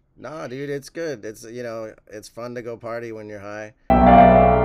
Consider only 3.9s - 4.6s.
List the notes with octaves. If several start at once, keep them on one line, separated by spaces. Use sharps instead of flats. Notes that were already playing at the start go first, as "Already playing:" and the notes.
Already playing: B1 B2 B3 E5 G5
D5 F5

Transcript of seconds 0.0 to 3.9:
Nah, dude, it's good. It's you know, it's fun to go party when you're high.